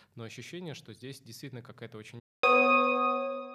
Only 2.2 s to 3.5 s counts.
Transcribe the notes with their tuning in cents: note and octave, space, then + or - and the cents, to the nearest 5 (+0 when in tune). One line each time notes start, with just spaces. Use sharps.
B3 +15 C#5 -30 D#6 +0